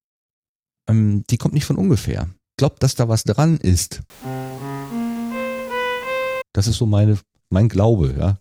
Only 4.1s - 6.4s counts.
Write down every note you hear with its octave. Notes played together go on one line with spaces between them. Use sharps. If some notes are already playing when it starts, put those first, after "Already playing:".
C3
C#3
A#3
C5
B4
C5